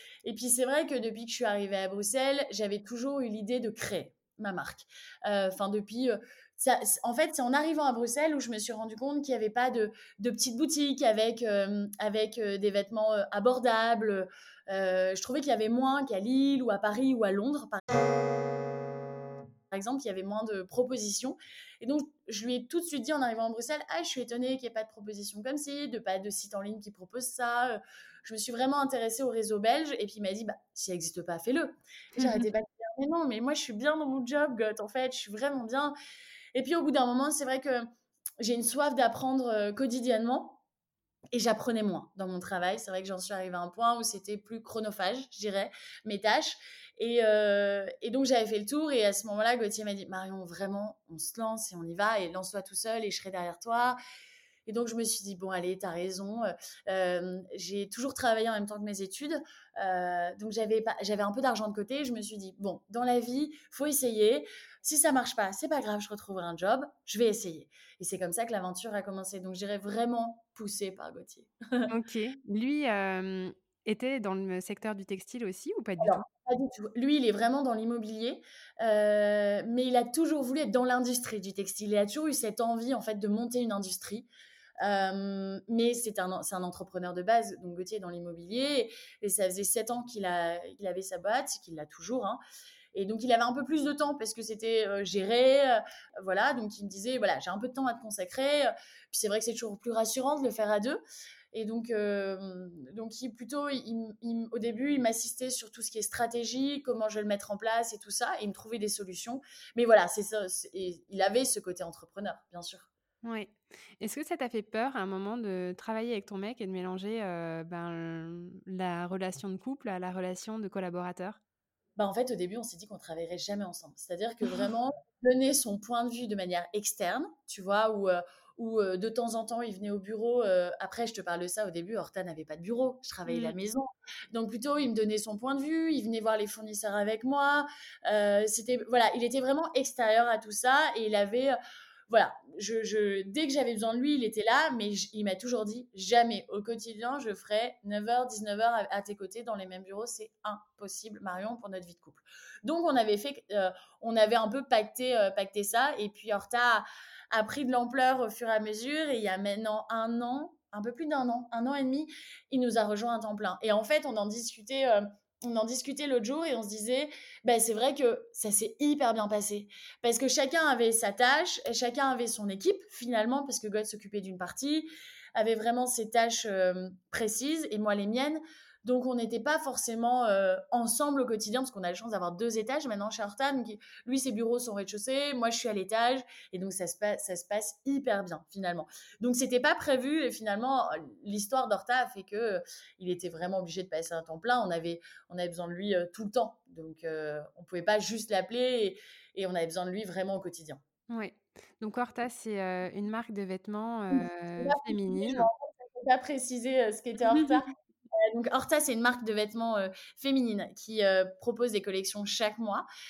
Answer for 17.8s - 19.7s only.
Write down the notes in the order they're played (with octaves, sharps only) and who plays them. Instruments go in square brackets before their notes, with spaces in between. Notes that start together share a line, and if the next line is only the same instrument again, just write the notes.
[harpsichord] C#3 A#3 B3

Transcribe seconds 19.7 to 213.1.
exemple, il y avait moins de propositions. Et donc, je lui ai tout de suite dit en arrivant à Bruxelles, ah, je suis étonnée qu'il n'y ait pas de propositions comme ci, de pas de site en ligne qui propose ça. Je me suis vraiment intéressée au réseau belge et puis il m'a dit, bah, si ça n'existe pas, fais-le. J'ai arrêté pas mais non, mais moi, je suis bien dans mon job, Goth, en fait, je suis vraiment bien. Et puis au bout d'un moment, c'est vrai que j'ai une soif d'apprendre euh, quotidiennement et j'apprenais moins dans mon travail. C'est vrai que j'en suis arrivée à un point où c'était plus chronophage, je dirais, mes tâches. Et, euh, et donc j'avais fait le tour et à ce moment-là, Gauthier m'a dit Marion, vraiment, on se lance et on y va et lance-toi tout seul et je serai derrière toi. Et donc, je me suis dit, bon, allez, tu as raison. Euh, euh, j'ai toujours travaillé en même temps que mes études. Euh, donc, j'avais, j'avais un peu d'argent de côté. Je me suis dit, bon, dans la vie, faut essayer. Si ça marche pas, c'est pas grave, je retrouverai un job. Je vais essayer. Et c'est comme ça que l'aventure a commencé. Donc, j'irai vraiment poussée par Gauthier. ok. Lui était dans le secteur du textile aussi ou pas du tout? Pas du tout. Lui, il est vraiment dans l'immobilier, mais il a toujours voulu être dans l'industrie du textile. Il a toujours eu cette envie, en fait, de monter une industrie. Euh, mais c'est un, un entrepreneur de base, donc Gauthier est dans l'immobilier, et ça faisait sept ans qu'il avait sa boîte, qu'il l'a toujours. Hein. et donc il avait un peu plus de temps parce que c'était géré, voilà. Donc il me disait voilà j'ai un peu de temps à te consacrer. Puis c'est vrai que c'est toujours plus rassurant de le faire à deux. Et donc, euh, donc il, plutôt, il, au début, il m'assistait sur tout ce qui est stratégie, comment je vais le mettre en place et tout ça, et il me trouvait des solutions. Mais voilà, c'est ça. Et il avait ce côté entrepreneur, bien sûr. Oui. Est-ce que ça t'a fait peur à un moment de travailler avec ton mec et de mélanger euh, ben, la relation de couple à la relation de collaborateur? Bah en fait, au début, on s'est dit qu'on travaillerait jamais ensemble. C'est-à-dire que vraiment, donner son point de vue de manière externe, tu vois, où, euh, euh, de temps en temps, il venait au bureau. après, je te parle de ça, au début, Horta n'avait pas de bureau. Je travaillais à la mmh. maison. Donc, plutôt, il me donnait son point de vue. Il venait voir les fournisseurs avec moi. c'était, voilà, il était vraiment extérieur à tout ça et il avait voilà, dès que j'avais besoin de lui, il était là, mais il m'a toujours dit jamais au quotidien, je ferai 9h, 19h à, tes côtés dans les mêmes bureaux. C'est impossible, Marion, pour notre vie de couple. Donc, on avait fait, euh, on avait un peu pacté, euh, pacté ça. Et puis, Horta a, pris de l'ampleur au fur et à mesure. Et il y a maintenant un an, un peu plus d'un an, un an et demi, il nous a rejoint à temps plein. Et en fait, on en discutait. Euh, on en discutait l'autre jour et on se disait, ben c'est vrai que ça s'est hyper bien passé parce que chacun avait sa tâche, chacun avait son équipe finalement parce que God s'occupait d'une partie, avait vraiment ses tâches euh, précises et moi les miennes. Donc, on n'était pas forcément euh, ensemble au quotidien parce qu'on a la chance d'avoir deux étages maintenant chez Hortan. Lui, ses bureaux sont rez-de-chaussée, moi, je suis à l'étage. Et donc, ça se, passe, ça se passe hyper bien, finalement. Donc, c'était pas prévu. Et finalement, l'histoire d'Horta a fait que euh, il était vraiment obligé de passer un temps plein. On avait, on avait besoin de lui euh, tout le temps. Donc, on pouvait pas juste l'appeler et, on avait besoin de lui vraiment au quotidien. Oui. Donc, Horta, c'est une marque de vêtements féminines. Je ne pas préciser ce qu'était Horta. Euh, donc Horta, c'est une marque de vêtements euh, féminines qui euh, propose des collections chaque mois,